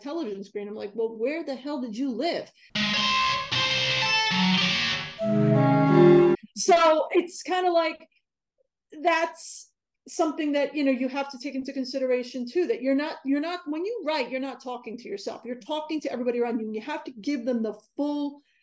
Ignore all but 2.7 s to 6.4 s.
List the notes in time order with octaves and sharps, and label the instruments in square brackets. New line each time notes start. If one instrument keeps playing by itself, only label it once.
[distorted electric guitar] G#3
C#5 C6
C2 C5
A4 A5
F#3
G4 C#5
[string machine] C3 D#3 G#3 [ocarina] E5
[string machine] D#3 C7 [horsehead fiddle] C#4 [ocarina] D#5
[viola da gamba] G3 [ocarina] F4